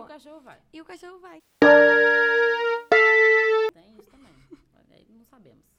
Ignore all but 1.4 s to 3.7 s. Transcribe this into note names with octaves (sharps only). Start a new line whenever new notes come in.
D4 A#4 D5 G#6
A4 F5 B6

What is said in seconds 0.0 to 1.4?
o cachorro vai. E o cachorro vai.